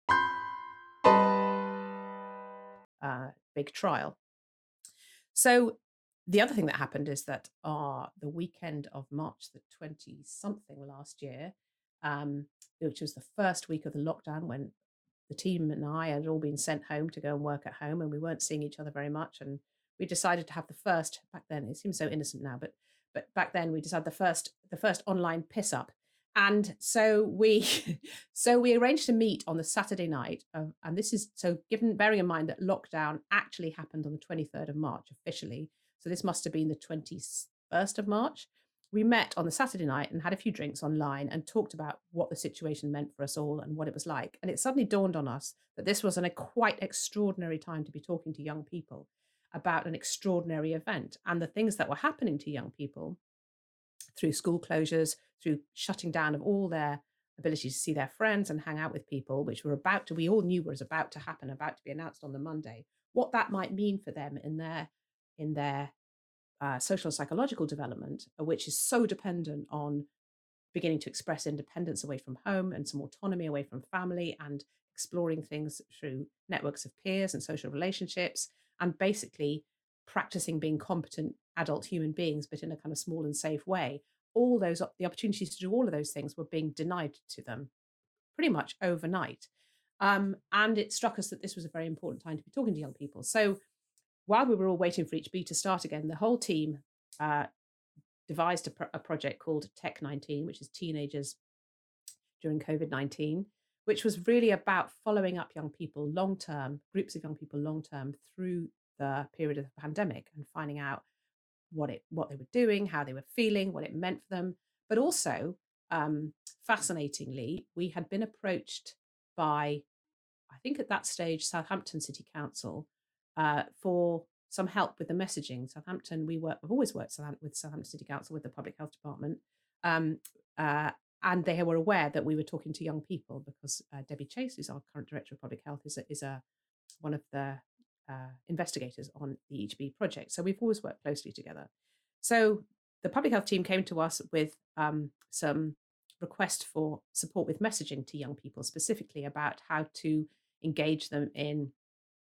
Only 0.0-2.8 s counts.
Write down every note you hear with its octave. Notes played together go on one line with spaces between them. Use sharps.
B5 C6 G6
G3 B4 D#5 A5 B5 C6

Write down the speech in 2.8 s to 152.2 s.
uh, big trial. So the other thing that happened is that uh, the weekend of March the 20 something last year, um, which was the first week of the lockdown when the team and I had all been sent home to go and work at home and we weren't seeing each other very much. And we decided to have the first, back then, it seems so innocent now, but but back then we just had the first the first online piss up. And so we so we arranged to meet on the saturday night of, and this is so given bearing in mind that lockdown actually happened on the 23rd of march officially so this must have been the 21st of march we met on the saturday night and had a few drinks online and talked about what the situation meant for us all and what it was like. And it suddenly dawned on us that this was an, a quite extraordinary time to be talking to young people about an extraordinary event and the things that were happening to young people through school closures, through shutting down of all their ability to see their friends and hang out with people, which were about to, we all knew was about to happen, about to be announced on the Monday, what that might mean for them in their in their uh, social and psychological development, uh, which is so dependent on beginning to express independence away from home and some autonomy away from family and exploring things through networks of peers and social relationships and basically practicing being competent adult human beings, but in a kind of small and safe way. All those the opportunities to do all of those things were being denied to them pretty much overnight. Um, and it struck us that this was a very important time to be talking to young people. So while we were all waiting for EachB to start again, the whole team uh, devised a, pro- a project called Tech 19, which is teenagers during COVID 19, which was really about following up young people long term, groups of young people long term through the period of the pandemic and finding out what it what they were doing, how they were feeling, what it meant for them. But also, um, fascinatingly, we had been approached by, I think at that stage, Southampton City Council uh, for some help with the messaging. Southampton, we work, we've always worked with Southampton City Council with the Public Health Department, um, uh, and they were aware that we were talking to young people because uh, Debbie Chase, who's our current director of public health, is a, is a one of the uh, investigators on the EachB project. So we've always worked closely together. So the public health team came to us with um, some request for support with messaging to young people, specifically about how to engage them in